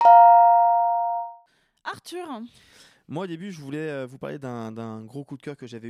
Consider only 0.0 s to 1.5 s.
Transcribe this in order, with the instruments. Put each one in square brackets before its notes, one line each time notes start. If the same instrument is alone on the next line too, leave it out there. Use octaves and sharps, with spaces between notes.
[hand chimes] F5 A#5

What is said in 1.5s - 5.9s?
Arthur, Moi, au début, je voulais euh, vous parler d'un gros coup de cœur que j'avais